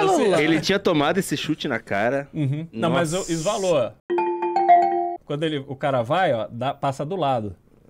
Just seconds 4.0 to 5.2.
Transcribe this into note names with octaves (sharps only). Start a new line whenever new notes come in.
F4
A5
F4
F4 A5
F4 G5
F5
F4
G5
F4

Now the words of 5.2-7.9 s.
Quando ele, o cara vai, ó, dá- passa do lado.